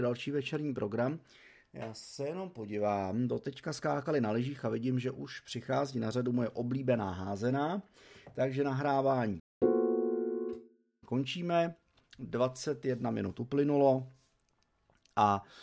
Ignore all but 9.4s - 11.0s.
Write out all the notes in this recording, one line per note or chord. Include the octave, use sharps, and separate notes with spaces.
A#3 B3 F4 F#4 A4 C5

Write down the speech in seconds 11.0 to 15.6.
končíme, 21 minut uplynulo, a